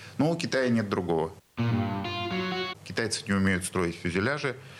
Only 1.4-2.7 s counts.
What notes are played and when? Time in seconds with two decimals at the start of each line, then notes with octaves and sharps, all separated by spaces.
1.59 A#2
1.71 G2
2.05 F4
2.32 F#3
2.52 F#4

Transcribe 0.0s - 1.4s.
Но у Китая нет другого.